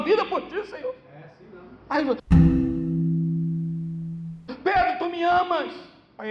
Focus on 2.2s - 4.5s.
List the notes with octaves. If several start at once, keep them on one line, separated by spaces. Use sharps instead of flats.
E3 C4